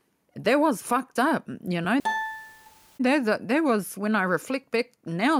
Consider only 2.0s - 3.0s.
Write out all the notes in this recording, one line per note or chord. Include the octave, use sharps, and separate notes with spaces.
A5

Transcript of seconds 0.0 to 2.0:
That was fucked up, you know.